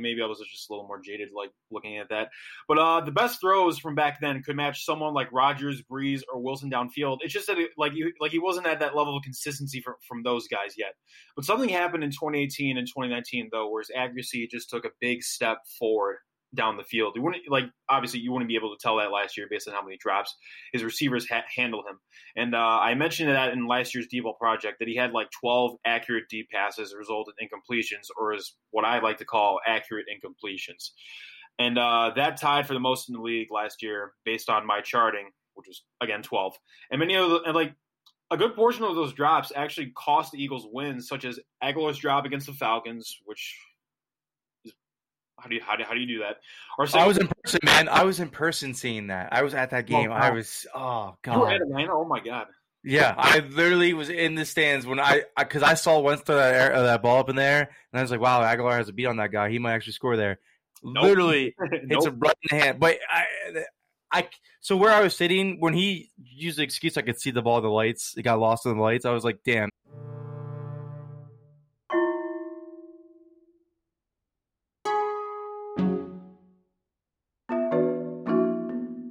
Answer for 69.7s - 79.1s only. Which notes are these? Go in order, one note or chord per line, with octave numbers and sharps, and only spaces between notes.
A#2 D3
E4 F4 D#5 F#5 C6 C#6
G#4 B5 C#6
E2 C#3 F#3
B3 F4 E5
E3 B3 D4 F#4 B4 D5
F3 A#3 D4 E4 F#4 E5
B3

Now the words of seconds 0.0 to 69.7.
maybe I was just a little more jaded, like looking at that. But uh, the best throws from back then could match someone like Rodgers, Brees, or Wilson downfield. It's just that it, like you like he wasn't at that level of consistency from from those guys yet. But something happened in 2018 and 2019 though, where his accuracy just took a big step forward down the field. You wouldn't like obviously you wouldn't be able to tell that last year based on how many drops his receivers ha- handle him. And uh, I mentioned that in last year's deep ball project that he had like 12 accurate deep passes resulted in incompletions, or is what I like to call accurate incompletions. And uh, that tied for the most in the league last year based on my charting, which was again 12. And many of the and like a good portion of those drops actually cost the Eagles wins, such as Agholor's drop against the Falcons, which how do you how do, how do you do that? Or I was in person, man. I was in person seeing that. I was at that game. Oh, I was oh god. You were at it. Oh my god. Yeah, I literally was in the stands when I because I, I, saw Wentz throw that, air, that ball up in there, and I was like, "Wow, Agholor has a beat on that guy. He might actually score there." Nope. Literally it's Nope. him right in the hand. But I, I, so where I was sitting when he used the excuse, I could see the ball in the lights. It got lost in the lights. I was like, damn,